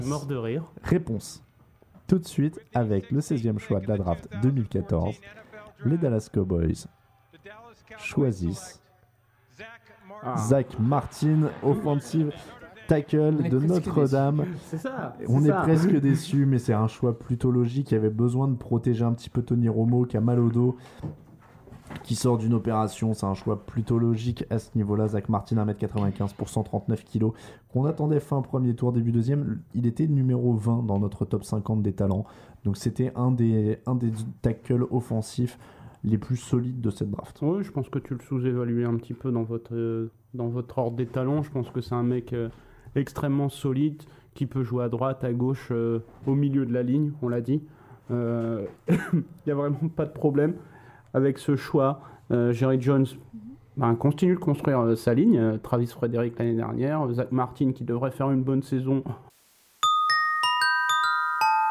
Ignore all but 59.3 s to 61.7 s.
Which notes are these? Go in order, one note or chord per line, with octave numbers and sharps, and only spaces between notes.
D#6
A#6
B5
G6
D#6
F6
A5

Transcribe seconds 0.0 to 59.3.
est mort de rire. Réponse. Tout de suite avec le 16e choix de la draft 2014. Les Dallas Cowboys choisissent Ah. Zach Martin, offensive tackle de Notre-Dame. C'est ça, On est ça. presque déçus, mais c'est un choix plutôt logique. Il y avait besoin de protéger un petit peu Tony Romo qui a mal au dos, qui sort d'une opération. C'est un choix plutôt logique à ce niveau-là. Zach Martin, 1m95 pour 139 kg, qu'on attendait fin premier tour, début deuxième. Il était numéro 20 dans notre top 50 des talents. Donc c'était un des, un des tackles offensifs les plus solides de cette draft. Oui, je pense que tu le sous-évaluais un petit peu dans votre, euh, dans votre ordre des talents. Je pense que c'est un mec euh, extrêmement solide qui peut jouer à droite, à gauche, euh, au milieu de la ligne, on l'a dit. Euh, Il n'y a vraiment pas de problème avec ce choix. Euh, Jerry Jones ben, continue de construire euh, sa ligne. Euh, Travis Frederick l'année dernière, Zach Martin qui devrait faire une bonne saison.